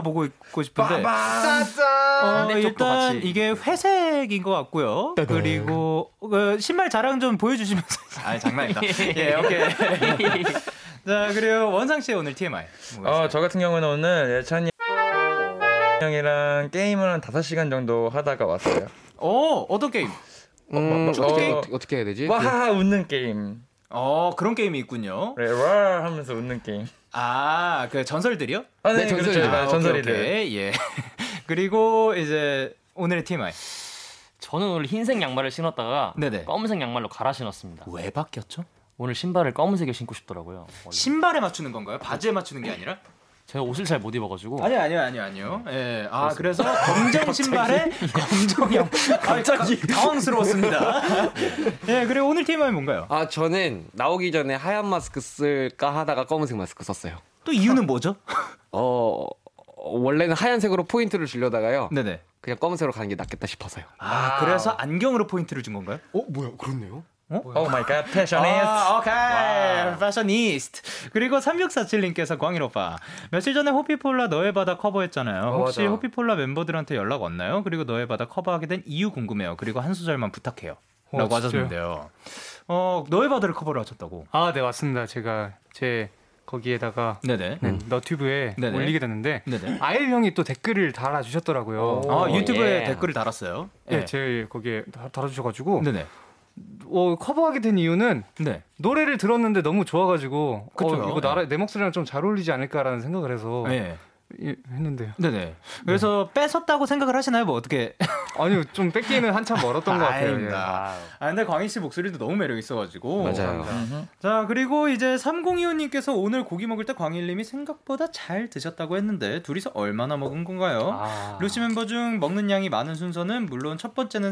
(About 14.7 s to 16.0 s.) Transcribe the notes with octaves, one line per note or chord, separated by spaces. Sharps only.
A#4
G3
A4
D#3 G4
G4
F#2
A#2 G#4
A4